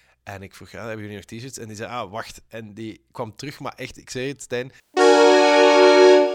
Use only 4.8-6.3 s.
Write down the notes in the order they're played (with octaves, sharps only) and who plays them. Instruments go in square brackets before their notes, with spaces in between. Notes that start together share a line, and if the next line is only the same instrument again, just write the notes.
[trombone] D4 [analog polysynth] F#4 A#4 G#5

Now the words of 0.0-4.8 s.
En ik vroeg, ja, hebben jullie nog t-shirts? En die zei, ah, wacht. En die kwam terug, maar echt, ik zei het, Stijn.